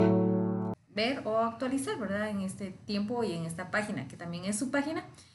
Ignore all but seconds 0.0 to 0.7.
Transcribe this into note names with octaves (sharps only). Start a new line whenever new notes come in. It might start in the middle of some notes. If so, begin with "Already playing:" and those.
Already playing: A2 F#3 A3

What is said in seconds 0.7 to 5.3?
ver o actualizar, ¿verdad? En este tiempo y en esta página, que también es su página.